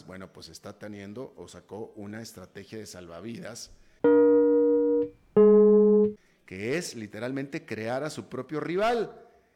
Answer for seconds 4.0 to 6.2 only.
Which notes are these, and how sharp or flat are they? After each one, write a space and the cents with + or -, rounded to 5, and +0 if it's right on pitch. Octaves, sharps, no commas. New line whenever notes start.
D4 +0 A#4 +35
G#3 -35 G#4 +30